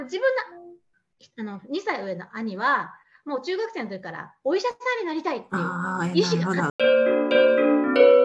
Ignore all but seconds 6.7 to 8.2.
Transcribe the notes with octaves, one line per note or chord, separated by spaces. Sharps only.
A#3 C5 D5
D4 F#4 A4
A#3 C5 D5
D4 F#4 A4
C4
B4 C#5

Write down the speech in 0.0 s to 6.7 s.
も自分 の、あの、2歳上の兄は、もう中学生の時からお医者さんになりたいっていう 意思があ。